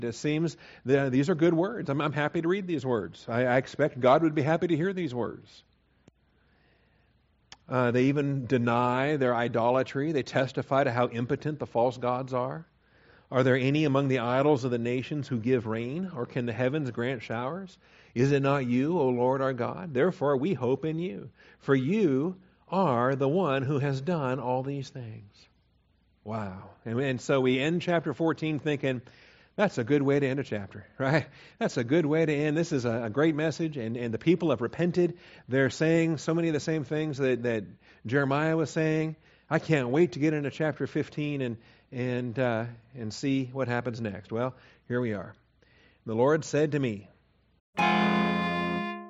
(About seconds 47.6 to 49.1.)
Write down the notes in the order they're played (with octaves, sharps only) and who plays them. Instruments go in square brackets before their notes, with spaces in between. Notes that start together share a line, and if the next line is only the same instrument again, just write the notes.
[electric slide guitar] F2 F#5 [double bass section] G#3 [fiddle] F4 [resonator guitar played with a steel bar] G#5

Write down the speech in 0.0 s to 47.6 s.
It seems that these are good words. I'm, I'm happy to read these words. I, I, expect God would be happy to hear these words. Uh, they even deny their idolatry. They testify to how impotent the false gods are. Are there any among the idols of the nations who give rain, or can the heavens grant showers? Is it not you, O Lord our God? Therefore we hope in you, for you are the one who has done all these things. Wow. And, and so we end chapter 14 thinking, that's a good way to end a chapter, right? That's a good way to end. This is a, a, great message, and, and the people have repented. They're saying so many of the same things that, that Jeremiah was saying. I can't wait to get into chapter 15 and, and, uh, and see what happens next. Well, here we are. The Lord said to me,